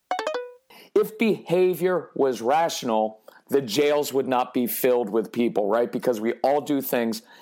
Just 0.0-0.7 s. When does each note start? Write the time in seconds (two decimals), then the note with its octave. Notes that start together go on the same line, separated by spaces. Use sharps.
0.11 F#5
0.19 A4
0.27 D#5
0.34 B4